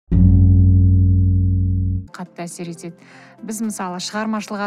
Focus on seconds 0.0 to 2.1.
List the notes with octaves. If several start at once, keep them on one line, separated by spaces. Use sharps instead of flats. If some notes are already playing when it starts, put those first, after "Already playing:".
G#1 F#2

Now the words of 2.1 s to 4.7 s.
қатты әсер етеді. Біз мысалы шығармашылық